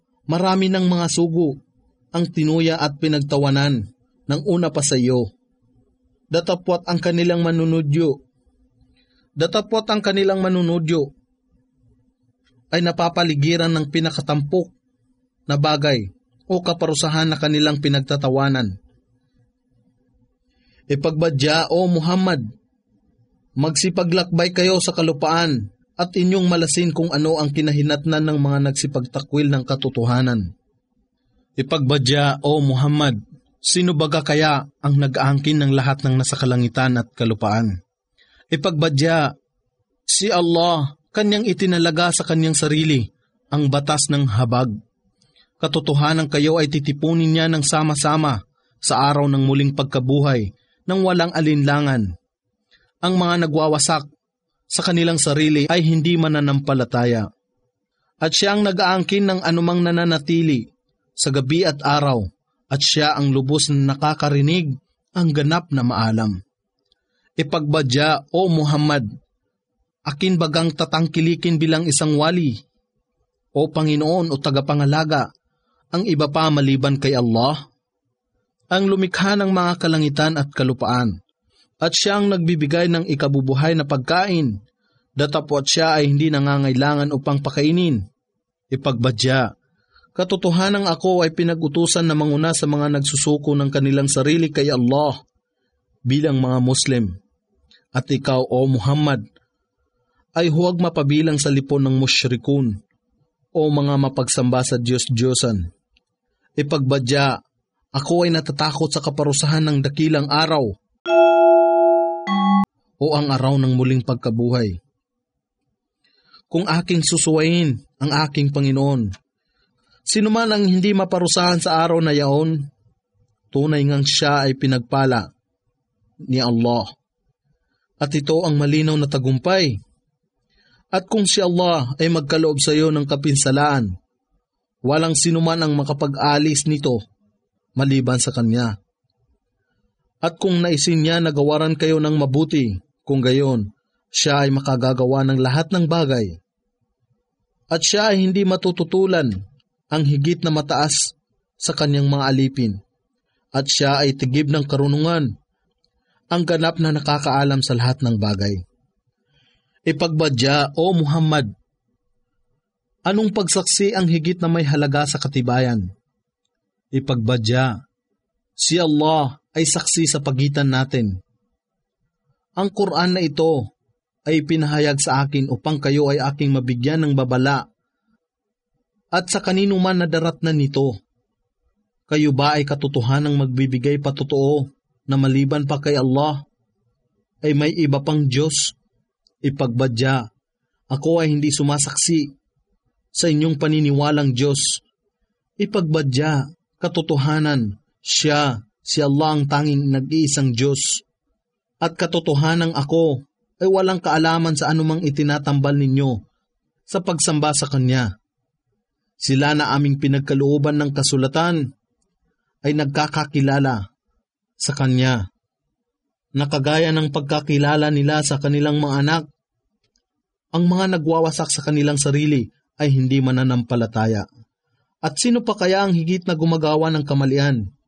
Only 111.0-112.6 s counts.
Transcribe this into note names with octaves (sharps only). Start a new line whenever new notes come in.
F4 E5 G#5
G3 G#5 C#6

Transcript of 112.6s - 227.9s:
o ang araw ng muling pagkabuhay. Kung aking susuwain ang aking Panginoon, sino man ang hindi maparusahan sa araw na yaon, tunay ngang siya ay pinagpala ni Allah. At ito ang malinaw na tagumpay. At kung si Allah ay magkaloob sa iyo ng kapinsalaan, walang sinuman ang makapag-alis nito maliban sa Kanya. At kung naisin niya na gawaran kayo ng mabuti, kung gayon, siya ay makagagawa ng lahat ng bagay. At siya ay hindi matututulan ang higit na mataas sa kanyang mga alipin. At siya ay tigib ng karunungan, ang ganap na nakakaalam sa lahat ng bagay. Ipagbadya, O Muhammad, anong pagsaksi ang higit na may halaga sa katibayan? Ipagbadya, si Allah ay saksi sa pagitan natin. Ang Quran na ito ay pinahayag sa akin upang kayo ay aking mabigyan ng babala at sa kanino man nadarat na nito. Kayo ba ay katotohanang magbibigay patotoo na maliban pa kay Allah? Ay may iba pang Diyos? Ipagbadya, ako ay hindi sumasaksi sa inyong paniniwalang Diyos. Ipagbadya, katotohanan, siya, si Allah ang tanging nag-iisang Diyos. At katotohanan ako ay walang kaalaman sa anumang itinatambal ninyo sa pagsamba sa Kanya. Sila na aming pinagkalooban ng kasulatan ay nagkakakilala sa Kanya. Nakagaya ng pagkakilala nila sa kanilang mga anak, ang mga nagwawasak sa kanilang sarili ay hindi mananampalataya. At sino pa kaya ang higit na gumagawa ng kamalian